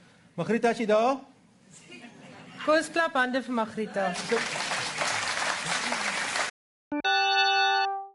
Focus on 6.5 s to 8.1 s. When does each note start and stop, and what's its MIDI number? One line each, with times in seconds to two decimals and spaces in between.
6.92 7.00 62
7.05 8.08 67
7.05 7.85 81
7.05 7.85 90